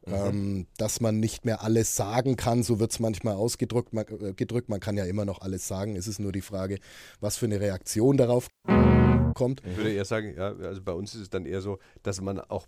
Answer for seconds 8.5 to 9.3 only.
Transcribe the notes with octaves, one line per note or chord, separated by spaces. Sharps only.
D#2 B2 F#3 G#3 B3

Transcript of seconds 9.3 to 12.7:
kommt. Ich würde eher sagen, ja, also bei uns ist es dann eher so, dass man auch